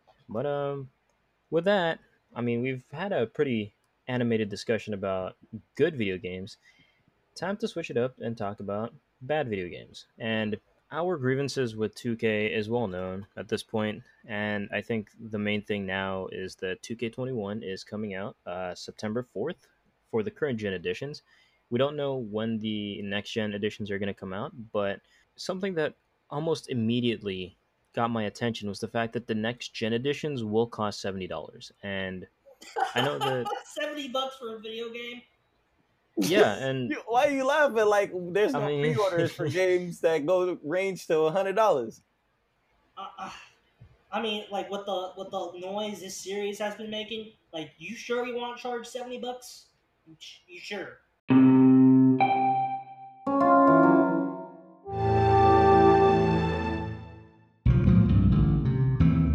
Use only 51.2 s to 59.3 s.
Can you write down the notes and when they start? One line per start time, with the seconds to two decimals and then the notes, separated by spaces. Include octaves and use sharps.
51.30 C3
52.20 G5
53.27 C#4
53.40 F4
53.67 E3
53.83 F#3
54.86 E2 A2 G4 A5
57.66 B1 C#3 F3
57.86 A2 F3 G#3 A#3
58.08 C2 G2
58.32 A1 D3
58.65 C3
59.00 D#2 E3 A3 C4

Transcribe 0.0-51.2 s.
But um, with that, I mean, we've had a pretty animated discussion about good video games. Time to switch it up and talk about bad video games. And our grievances with 2K is well known at this point, and I think the main thing now is that 2K21 is coming out uh, September 4th for the current gen editions. We don't know when the next gen editions are going to come out, but something that almost immediately got my attention was the fact that the next gen editions will cost seventy dollars, and I know that- seventy bucks for a video game. yeah, and Why are you laughing? Like there's I no mean- pre-orders for games that go range to hundred dollars. Uh, uh, I mean, like with the with the noise this series has been making, like you sure you want to charge seventy bucks? You You sure?